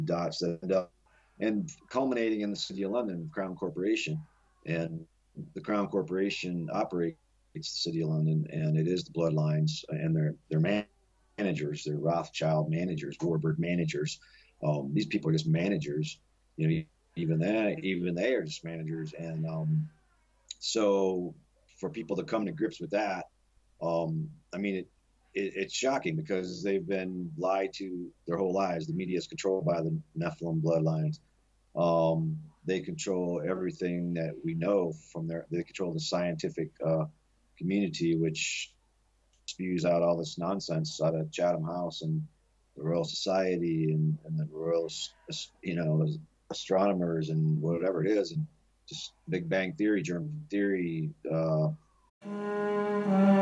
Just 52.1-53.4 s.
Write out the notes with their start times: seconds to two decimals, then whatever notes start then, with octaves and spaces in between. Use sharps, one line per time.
52.26 G#3
53.09 G3